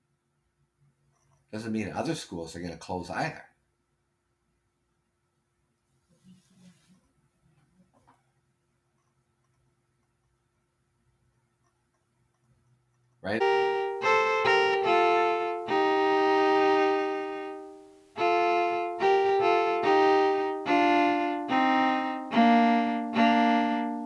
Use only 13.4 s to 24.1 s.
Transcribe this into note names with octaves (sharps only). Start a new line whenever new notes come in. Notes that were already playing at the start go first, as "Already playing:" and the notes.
Already playing: G4 A#4
A4 C5
G4 A#4
F4 A4
D#4 G4
F4 A4
G4 A#4
F4 A4
D#4 G4
D4 F4
C4 D#4
A#3 D4
A#3 D4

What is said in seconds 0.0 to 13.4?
Doesn't mean other schools are going to close either. Right?